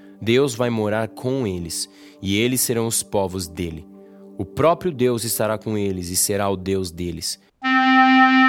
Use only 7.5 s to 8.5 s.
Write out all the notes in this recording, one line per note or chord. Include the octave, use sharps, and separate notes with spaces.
C4